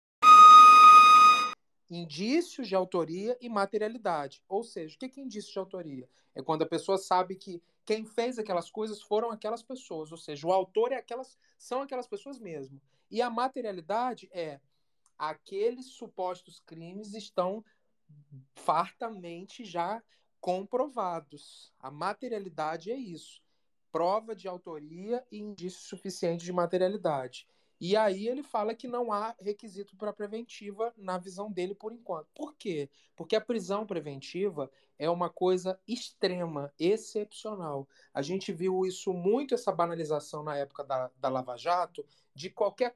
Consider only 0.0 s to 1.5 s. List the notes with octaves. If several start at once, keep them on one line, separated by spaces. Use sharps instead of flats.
D#6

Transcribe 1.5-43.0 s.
indícios de autoria e materialidade. Ou seja, o que é indício de autoria? É quando a pessoa sabe que quem fez aquelas coisas foram aquelas pessoas, ou seja, o autor é aquelas, são aquelas pessoas mesmo. E a materialidade é aqueles supostos crimes estão fartamente já comprovados. A materialidade é isso. Prova de autoria e indício suficiente de materialidade. E aí ele fala que não há requisito para preventiva na visão dele por enquanto. Por quê? Porque a prisão preventiva é uma coisa extrema, excepcional. A gente viu isso muito, essa banalização na época da, da Lava Jato, de qualquer